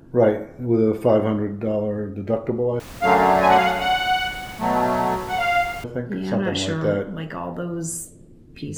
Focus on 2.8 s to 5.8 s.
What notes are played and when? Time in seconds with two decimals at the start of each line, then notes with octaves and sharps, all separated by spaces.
3.02 F#2 D3 F#3 A3 F5
3.41 G#5
3.49 F#5
3.57 F5
3.65 F#5
3.80 F#5
4.59 B2 F#3 A3
5.29 F#5
5.38 F5